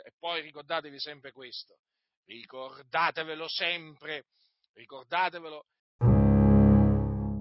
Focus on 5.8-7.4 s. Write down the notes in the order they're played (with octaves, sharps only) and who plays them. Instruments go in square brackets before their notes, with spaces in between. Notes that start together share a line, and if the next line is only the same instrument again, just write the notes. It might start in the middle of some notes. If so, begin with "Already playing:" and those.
[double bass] C#2 G#2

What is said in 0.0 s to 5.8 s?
E poi ricordatevi sempre questo, ricordatevelo sempre, ricordatevelo